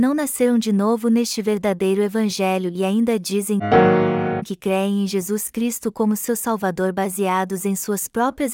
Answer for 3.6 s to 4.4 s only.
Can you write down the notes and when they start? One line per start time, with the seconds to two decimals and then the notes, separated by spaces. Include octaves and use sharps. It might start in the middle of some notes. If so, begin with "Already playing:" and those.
Already playing: G#2 F5
3.71 D#3 F#3 A#3 F#5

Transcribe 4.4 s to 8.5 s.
que creem em Jesus Cristo como seu Salvador baseados em suas próprias